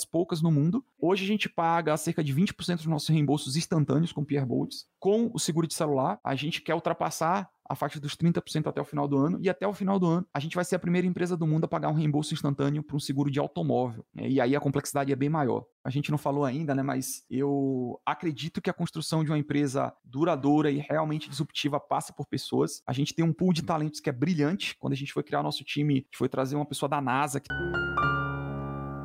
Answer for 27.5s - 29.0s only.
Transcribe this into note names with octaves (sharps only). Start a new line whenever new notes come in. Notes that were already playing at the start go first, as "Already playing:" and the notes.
Already playing: C#2 F#6
F3
F6
D6
C#3 F6
G#3